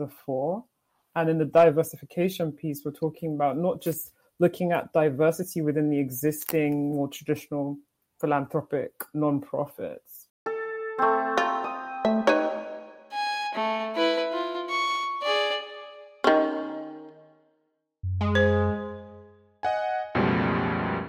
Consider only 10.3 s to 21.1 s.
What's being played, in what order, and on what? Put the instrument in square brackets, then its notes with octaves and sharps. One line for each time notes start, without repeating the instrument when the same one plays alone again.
[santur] A4
A3 C4
[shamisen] F4 [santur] A#5
[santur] D#6
[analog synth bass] A3 [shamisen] E5
[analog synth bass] D#4 [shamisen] B4 C#5
[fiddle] G#5
A3
E4 B4
F4
C#6
G#4 D5
[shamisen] D#3 C#4
[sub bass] F#2
[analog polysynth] G#3
[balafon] C5
[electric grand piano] D#5 F#5 G#5
C#2 F#2 B2 F3 G3 A3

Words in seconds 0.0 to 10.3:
the fore. And in the diversification piece, we're talking about not just looking at diversity within the existing more traditional philanthropic nonprofits,